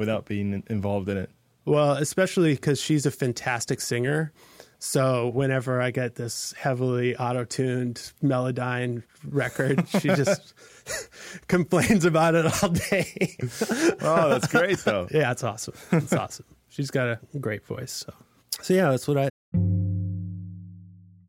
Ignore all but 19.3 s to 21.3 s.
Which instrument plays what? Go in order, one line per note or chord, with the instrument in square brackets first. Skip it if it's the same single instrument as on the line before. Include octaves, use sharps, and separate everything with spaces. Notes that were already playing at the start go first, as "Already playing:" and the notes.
[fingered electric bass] G2 F3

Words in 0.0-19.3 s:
without being involved in it. Well, especially because she's a fantastic singer. So whenever I get this heavily auto-tuned Melodyne record, she just complains about it all day. Oh, that's great though. yeah, it's awesome. It's awesome. She's got a great voice. So, so yeah, that's what I.